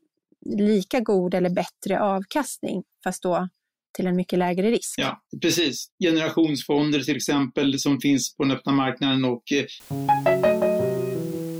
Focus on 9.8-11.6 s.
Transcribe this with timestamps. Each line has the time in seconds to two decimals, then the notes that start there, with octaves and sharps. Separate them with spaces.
9.90 C#3
10.08 C#3 G#5
10.26 F#3 E5
10.43 A3 D#5
10.61 F#3 D#5
10.79 C3
10.97 F#3
11.14 E3
11.33 E3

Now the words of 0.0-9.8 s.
lika god eller bättre avkastning, fast då till en mycket lägre risk. Ja, precis. Generationsfonder till exempel som finns på den öppna marknaden och eh,